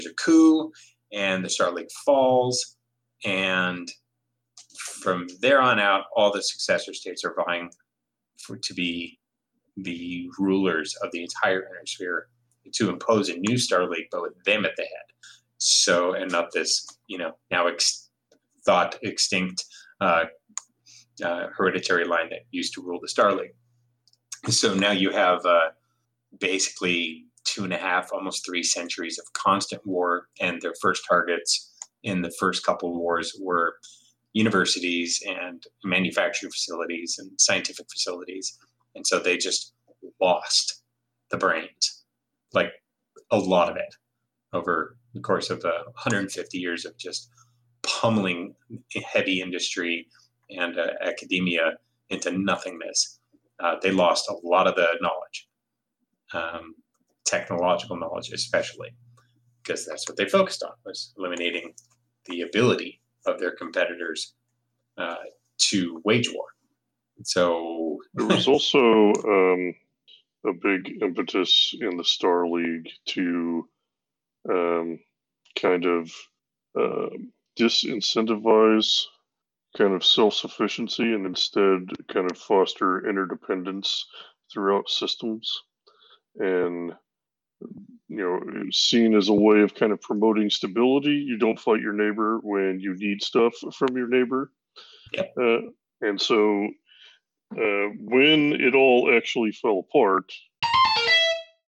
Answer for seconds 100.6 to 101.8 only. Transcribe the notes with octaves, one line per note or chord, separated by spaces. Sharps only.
A#5
C6
A5
A#4
E5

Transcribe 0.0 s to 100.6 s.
a coup, and the Star League falls, and from there on out, all the successor states are vying for to be the rulers of the entire inner sphere to impose a new Star League, but with them at the head. So, and not this, you know, now ex- thought extinct uh, uh, hereditary line that used to rule the Star League. So now you have uh, basically two and a half, almost three centuries of constant war, and their first targets in the first couple wars were universities and manufacturing facilities and scientific facilities. And so they just lost the brains, like a lot of it, over the course of uh, 150 years of just pummeling heavy industry and uh, academia into nothingness. Uh, they lost a lot of the knowledge, um, technological knowledge especially, because that's what they focused on was eliminating the ability of their competitors uh, to wage war. So there was also um, a big impetus in the Star League to um, kind of uh, disincentivize kind of self-sufficiency and instead kind of foster interdependence throughout systems and you know seen as a way of kind of promoting stability. You don't fight your neighbor when you need stuff from your neighbor. Uh, and so uh, when it all actually fell apart